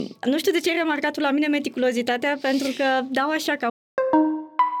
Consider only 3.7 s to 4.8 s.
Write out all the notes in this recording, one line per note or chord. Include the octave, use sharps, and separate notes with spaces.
C5
D#4
B5